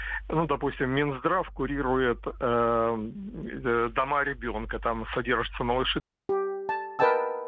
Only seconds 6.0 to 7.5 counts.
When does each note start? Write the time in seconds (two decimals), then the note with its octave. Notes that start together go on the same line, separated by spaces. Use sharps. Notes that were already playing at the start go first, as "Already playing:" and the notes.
6.29 G4
6.69 A5
6.99 A#4 B4 D#5 G5 A5 E6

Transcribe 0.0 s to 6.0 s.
ну, допустим, Минздрав курирует э, дома ребенка, там содержатся малыши